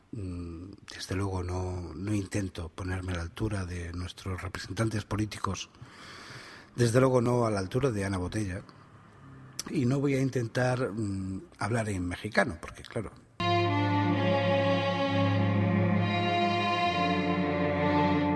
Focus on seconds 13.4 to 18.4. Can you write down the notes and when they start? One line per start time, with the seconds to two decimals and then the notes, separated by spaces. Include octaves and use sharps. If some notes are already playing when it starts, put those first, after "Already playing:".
Already playing: G#2 F3 F4
13.71 D4
14.16 C#4
15.07 G#2 F3
15.98 F4
16.88 F#2 D3 F3
17.79 D4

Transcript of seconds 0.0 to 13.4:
Mm, desde luego no, no intento ponerme a la altura de nuestros representantes políticos. Desde luego no a la altura de Ana Botella. Y no voy a intentar mm, hablar en mexicano, porque claro,